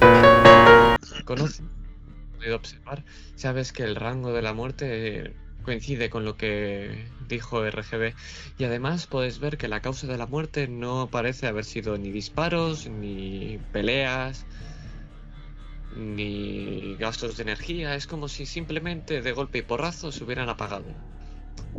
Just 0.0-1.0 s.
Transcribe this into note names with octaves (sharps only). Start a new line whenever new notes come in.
A#2 B4
C#5
A#2 C#5
A#4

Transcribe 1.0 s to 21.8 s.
conocen, podido observar, sabes que el rango de la muerte coincide con lo que dijo RGB y además puedes ver que la causa de la muerte no parece haber sido ni disparos, ni peleas, ni gastos de energía, es como si simplemente de golpe y porrazo se hubieran apagado.